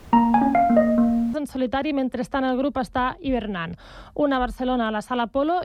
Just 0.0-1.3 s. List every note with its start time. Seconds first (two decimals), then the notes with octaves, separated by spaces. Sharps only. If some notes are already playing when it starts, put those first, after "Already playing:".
0.13 A#3 A#5
0.34 G#5
0.41 C#4
0.55 F5
0.70 A#3
0.77 D#5
0.98 A#3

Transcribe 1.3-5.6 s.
en solitari mentrestant el grup està hivernant. Un a Barcelona, a la Sala Polo,